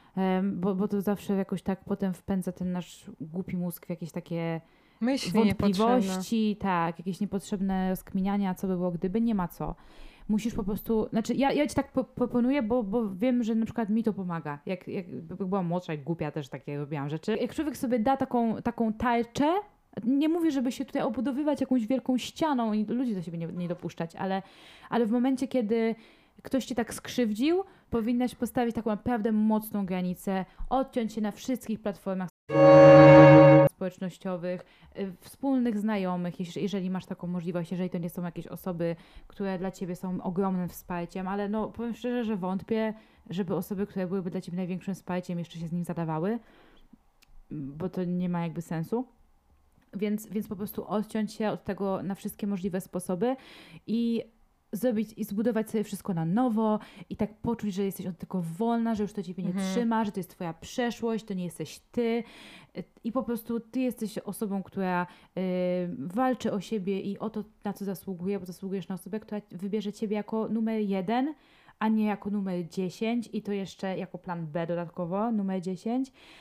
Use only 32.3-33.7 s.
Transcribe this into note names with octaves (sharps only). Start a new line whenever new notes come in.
D3 D#3 C#5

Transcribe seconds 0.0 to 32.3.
bo, bo to zawsze jakoś tak potem wpędza ten nasz głupi mózg w jakieś takie Myśli wątpliwości, tak, jakieś niepotrzebne rozkminiania, co by było gdyby, nie ma co. Musisz po prostu, znaczy ja, ja ci tak proponuję, bo, bo wiem, że na przykład mi to pomaga. Jak, jak byłam młodsza i głupia też takie robiłam rzeczy. Jak człowiek sobie da taką, taką tarczę, nie mówię, żeby się tutaj obudowywać jakąś wielką ścianą i ludzi do siebie nie, nie dopuszczać, ale, ale w momencie, kiedy ktoś cię tak skrzywdził, powinnaś postawić taką naprawdę mocną granicę, odciąć się na wszystkich platformach